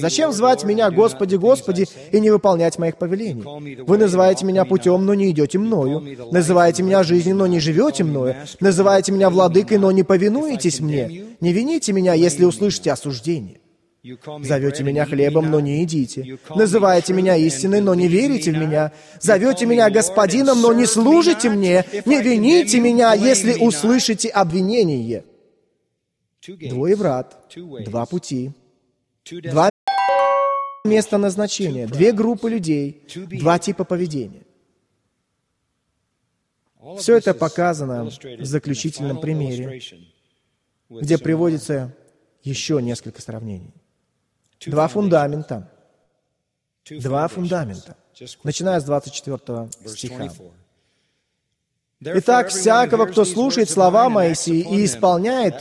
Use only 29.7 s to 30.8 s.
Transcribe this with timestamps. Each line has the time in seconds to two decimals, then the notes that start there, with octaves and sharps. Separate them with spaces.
29.88 G5
29.98 B5
30.09 C#5
30.19 C#6